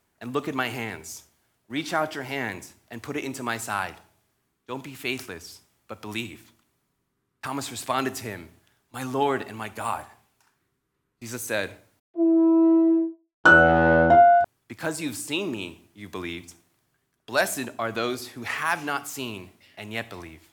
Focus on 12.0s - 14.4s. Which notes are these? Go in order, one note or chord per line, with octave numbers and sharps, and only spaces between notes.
E4
E2 E6 F#6
F5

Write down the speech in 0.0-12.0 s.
and look at my hands. Reach out your hand and put it into my side. Don't be faithless, but believe. Thomas responded to him, My Lord and my God. Jesus said,